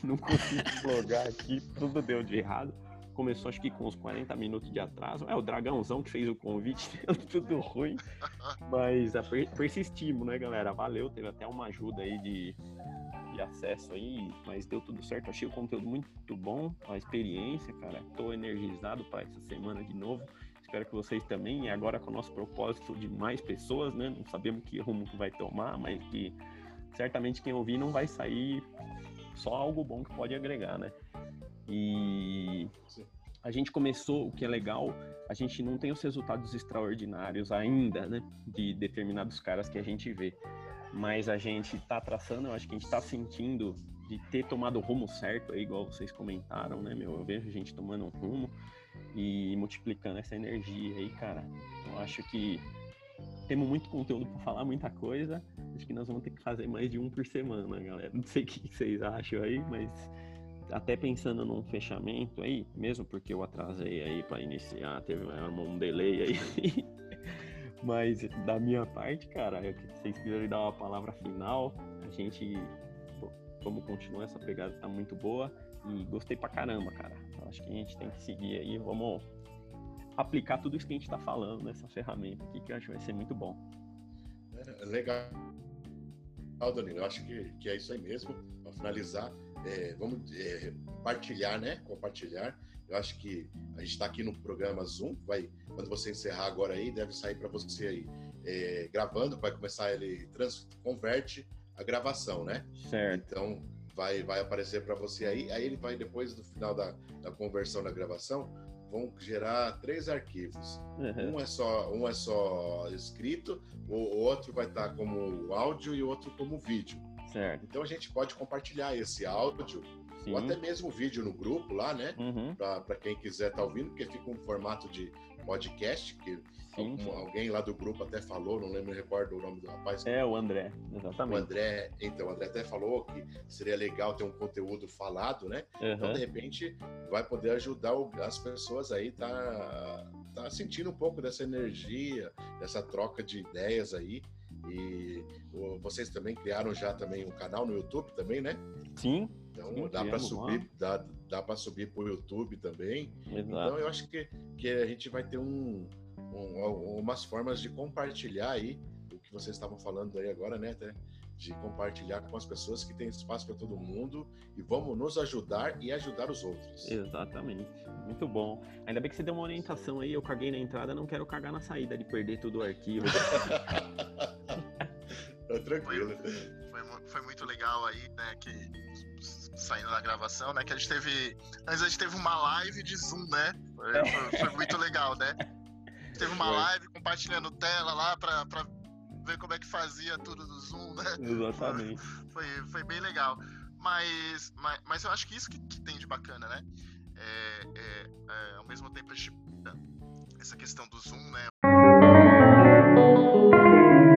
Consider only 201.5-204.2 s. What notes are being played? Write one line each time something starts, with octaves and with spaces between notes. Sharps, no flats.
G2 C#4
G2
A3 D4
D#4
A3
C#4
A#2 C4
C#4
F#3
D4
D3
B3
B3
G#3
G#3 F4
F4
D#3
E4
C#3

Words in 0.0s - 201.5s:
Não consigo logar aqui, tudo deu de errado. Começou acho que com uns 40 minutos de atraso. É o dragãozão que fez o convite, tudo ruim. Mas persistimos, né, galera? Valeu, teve até uma ajuda aí de, de acesso aí, mas deu tudo certo. Achei o conteúdo muito bom, a experiência, cara. Tô energizado para essa semana de novo. Espero que vocês também, e agora com o nosso propósito de mais pessoas, né? Não sabemos que rumo que vai tomar, mas que certamente quem ouvir não vai sair só algo bom que pode agregar, né? E a gente começou, o que é legal, a gente não tem os resultados extraordinários ainda, né? De determinados caras que a gente vê. Mas a gente tá traçando, eu acho que a gente tá sentindo de ter tomado o rumo certo, aí, igual vocês comentaram, né, meu? Eu vejo a gente tomando um rumo e multiplicando essa energia aí, cara. Eu acho que temos muito conteúdo para falar, muita coisa. Acho que nós vamos ter que fazer mais de um por semana, galera. Não sei o que vocês acham aí, mas até pensando num fechamento aí, mesmo porque eu atrasei aí para iniciar, teve um delay aí. mas da minha parte, cara, eu, se vocês quiserem dar uma palavra final, a gente vamos continuar essa pegada, tá muito boa. E gostei pra caramba, cara. Acho que a gente tem que seguir aí, vamos aplicar tudo isso que a gente tá falando nessa ferramenta aqui, que eu acho que vai ser muito bom. É, legal, Danilo. Eu acho que, que é isso aí mesmo. Para finalizar, é, vamos é, compartilhar, né? Compartilhar. Eu acho que a gente está aqui no programa Zoom. Vai, quando você encerrar agora aí, deve sair para você aí é, gravando. Vai começar ele trans, converte a gravação, né? Certo. Então vai, vai aparecer para você aí. Aí ele vai, depois do final da, da conversão da gravação, vão gerar três arquivos. Uhum. Um é só um é só escrito, o outro vai estar como áudio e o outro como vídeo. Certo. Então a gente pode compartilhar esse áudio Sim. ou até mesmo vídeo no grupo lá, né? Uhum. Para quem quiser estar tá ouvindo, porque fica um formato de podcast, que algum, alguém lá do grupo até falou, não lembro, recordo o nome do rapaz. É, o André, exatamente. O André, então, o André até falou que seria legal ter um conteúdo falado, né? Uhum. Então, de repente, vai poder ajudar as pessoas aí, tá, tá sentindo um pouco dessa energia, dessa troca de ideias aí. E vocês também criaram já também um canal no YouTube também, né? Sim. Então sim, dá para subir, dá, dá para subir para o YouTube também. Exato. Então eu acho que, que a gente vai ter um, um, umas formas de compartilhar aí o que vocês estavam falando aí agora, né? Até de compartilhar com as pessoas que tem espaço para todo mundo e vamos nos ajudar e ajudar os outros. Exatamente. Muito bom. Ainda bem que você deu uma orientação aí, eu caguei na entrada, não quero cagar na saída de perder tudo o arquivo. tá tranquilo. Foi, foi, foi, muito legal aí, né, que saindo da gravação, né, que a gente teve, antes a gente teve uma live de Zoom, né, foi, foi, muito legal, né. Teve uma live compartilhando tela lá para ver como é que fazia tudo do Zoom, né? Exatamente. Foi, foi bem legal. Mas, mas, mas eu acho que isso que, que tem de bacana, né? É, é, é, ao mesmo tempo, essa questão do Zoom, né?